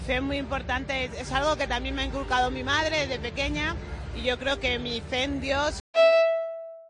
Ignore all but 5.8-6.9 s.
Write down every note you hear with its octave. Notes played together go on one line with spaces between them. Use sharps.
E5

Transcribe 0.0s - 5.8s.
fe es muy importante, es, es algo que también me ha inculcado mi madre desde pequeña y yo creo que mi fe en Dios